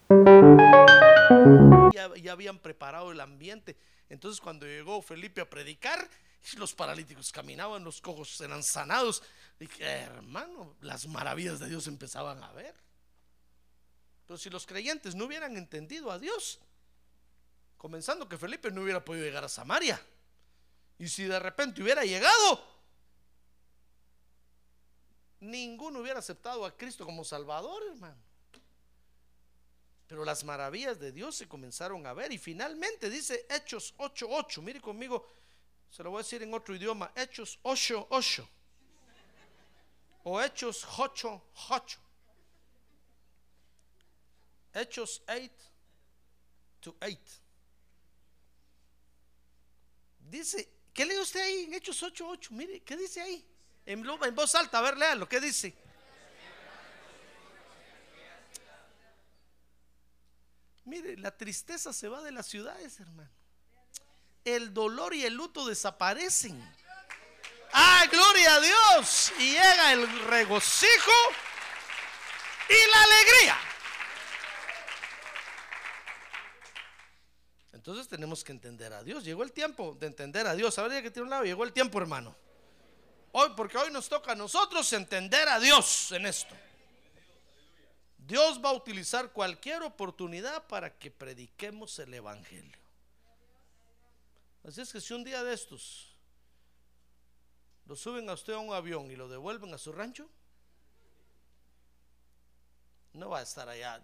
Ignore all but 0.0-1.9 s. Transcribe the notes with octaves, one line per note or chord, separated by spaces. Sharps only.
G3
G3
D3
G#5
C#5
G6
D#5
F#6
B3
C#3
C#2
F#4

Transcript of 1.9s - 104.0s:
ya, ya habían preparado el ambiente. Entonces cuando llegó Felipe a predicar, los paralíticos caminaban, los cojos eran sanados. Dije, hermano, las maravillas de Dios empezaban a ver. Pero si los creyentes no hubieran entendido a Dios, comenzando que Felipe no hubiera podido llegar a Samaria, y si de repente hubiera llegado, ninguno hubiera aceptado a Cristo como Salvador, hermano. Pero las maravillas de Dios se comenzaron a ver y finalmente dice Hechos 8:8. Mire conmigo, se lo voy a decir en otro idioma, Hechos 8:8. O Hechos 8:8. Hechos 8 to 8. Dice, ¿qué lee usted ahí en Hechos 8, 8? Mire, ¿qué dice ahí? En, voz alta, a ver, léalo, ¿qué dice? Mire, la tristeza se va de las ciudades, hermano. El dolor y el luto desaparecen. ¡Ah, gloria a Dios! Y llega el regocijo y la alegría. Entonces tenemos que entender a Dios. Llegó el tiempo de entender a Dios. Ahora que tiene un lado, llegó el tiempo, hermano. Hoy, porque hoy nos toca a nosotros entender a Dios en esto. Dios va a utilizar cualquier oportunidad para que prediquemos el Evangelio. Así es que si un día de estos lo suben a usted a un avión y lo devuelven a su rancho, no va a estar allá.